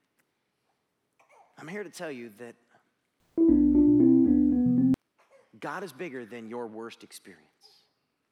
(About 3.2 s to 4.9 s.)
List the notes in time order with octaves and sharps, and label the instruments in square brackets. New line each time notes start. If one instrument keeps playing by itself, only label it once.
[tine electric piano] E4
B1 B3 D4
D4 F4
B2
C4 E4
D2 B3 D4
B3
C3 F3
C4